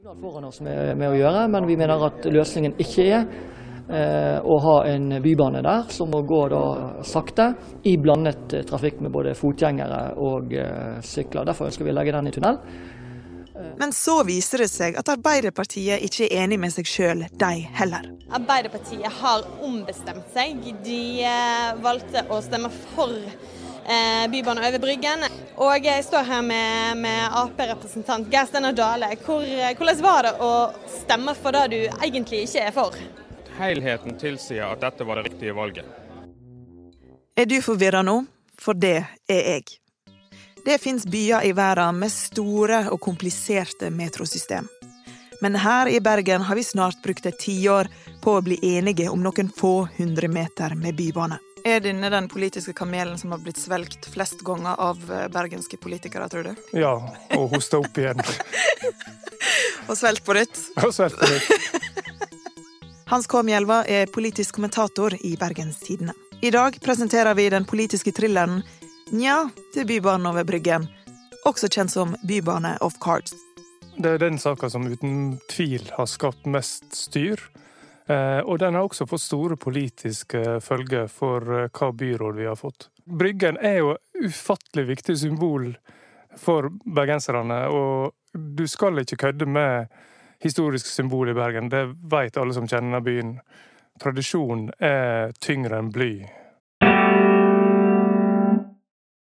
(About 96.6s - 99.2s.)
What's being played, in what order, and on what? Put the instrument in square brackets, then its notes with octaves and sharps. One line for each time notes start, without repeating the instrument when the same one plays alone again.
[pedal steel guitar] G3 A3 B3 F#4 G4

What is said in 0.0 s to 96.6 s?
foran oss med, med å gjøre, men vi mener at løsningen ikke er eh, å ha en bybane der som må gå da sakte i blandet trafikk med både fotgjengere og eh, sykler. Derfor ønsker vi å legge den i tunnel. Men så viser det seg at Arbeiderpartiet ikke er enig med seg sjøl, de heller. Arbeiderpartiet har ombestemt seg. De eh, valgte å stemme for Bybanen Bybane over Bryggen. Og jeg står her med, med Ap-representant Geir Steinar Dale. Hvor, eh, hvordan var det å stemme for det du egentlig ikke er for? Helheten tilsier at dette var det riktige valget. Er du forvirra nå? For det er jeg. Det fins byer i verden med store og kompliserte metrosystem. Men her i Bergen har vi snart brukt et tiår på å bli enige om noen få hundre meter med bybane. Er denne den politiske kamelen som har blitt svelgt flest ganger av eh, bergenske politikere, tror du? Ja, og hosta opp igjen. Og svelgt på nytt? Og svelgt på nytt. Hans K. Mjelva er politisk kommentator i Bergens Tidende. I dag presenterer vi den politiske thrilleren Nja til Bybanen over Bryggen, også kjent som Bybane of Cards. Det er den saka som uten tvil har skapt mest styr. Eh, og den har også fått store politiske følger for eh, hva byråd vi har fått. Bryggen er jo ufattelig viktig symbol for bergenserne, og du skal ikke kødde med historisk symbol i Bergen. Det vet alle som kjenner byen. Tradisjon er tyngre enn bly.